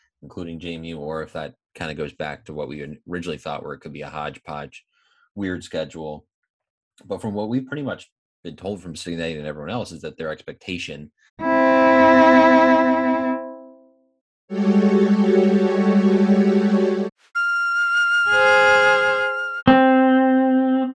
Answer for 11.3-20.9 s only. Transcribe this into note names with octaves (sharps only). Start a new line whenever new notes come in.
C4 E4
G3 G#3 F#4 G4 A4 C#5
F6
G#4 C5
C4